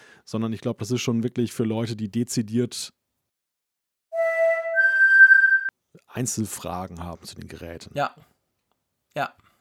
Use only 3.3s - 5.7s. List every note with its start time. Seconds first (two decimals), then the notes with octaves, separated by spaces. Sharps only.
4.14 E5
4.76 G6